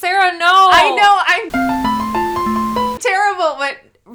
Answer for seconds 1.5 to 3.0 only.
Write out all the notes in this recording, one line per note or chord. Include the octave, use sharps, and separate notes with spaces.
C4 F5
A5
A3 B5
C6
F4 A5
C6
A3
C6
B4 B5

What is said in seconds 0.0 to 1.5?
Sarah, no. I know I'm